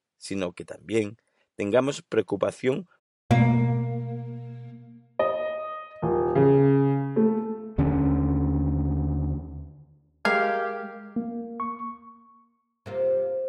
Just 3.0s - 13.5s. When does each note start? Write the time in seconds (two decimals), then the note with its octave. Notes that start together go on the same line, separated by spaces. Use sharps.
3.31 B2 A#3
5.19 D#5
6.02 D#1
6.35 C#3
7.16 A3
7.78 D#2 D3 C#4
10.25 G#3 G4 A#4 F5 G#6
11.16 A#3
11.60 C#6
12.86 C3 A#3 F4